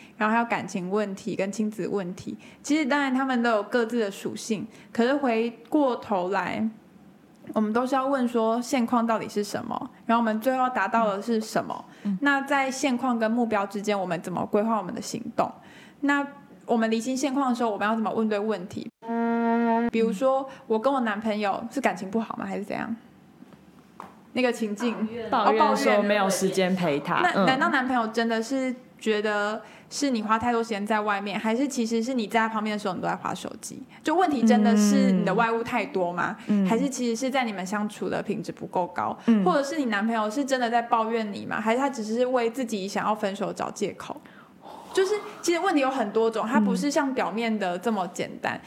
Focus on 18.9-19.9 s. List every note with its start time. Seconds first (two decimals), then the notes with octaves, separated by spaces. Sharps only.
19.06 A#3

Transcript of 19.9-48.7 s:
比如说，我跟我男朋友是感情不好吗？还是怎样？那个情境抱怨说没有时间陪他。那难道男朋友真的是觉得是你花太多时间在外面，还是其实是你在他旁边的时候你都在划手机？就问题真的是你的外物太多吗？还是其实是在你们相处的品质不够高？或者是你男朋友是真的在抱怨你吗？还是他只是为自己想要分手找借口？就是其实问题有很多种，它不是像表面的这么简单。